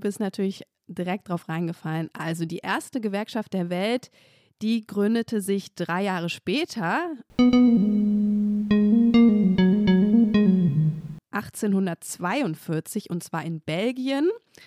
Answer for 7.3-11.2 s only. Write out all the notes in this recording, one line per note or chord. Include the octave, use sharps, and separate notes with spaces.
B3
B3
A#3
F#3
G#3
G#3
A#3
A#3
G#3
F#3
F#3
G#3
F#3
G#3
A#3
G#3
G#3
F#3
F3
C#3
D#3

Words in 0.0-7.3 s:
bist natürlich direkt drauf reingefallen. Also die erste Gewerkschaft der Welt, die gründete sich drei Jahre später,